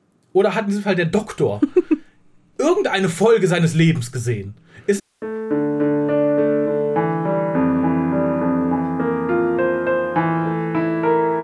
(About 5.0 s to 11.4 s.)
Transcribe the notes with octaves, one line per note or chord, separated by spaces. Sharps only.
A3
D3
D3
D4
A3
D3
E3
G3
F2
E3
G3
F2
E3
A#3
F4
C5
C5
E3
A3
E4
A#4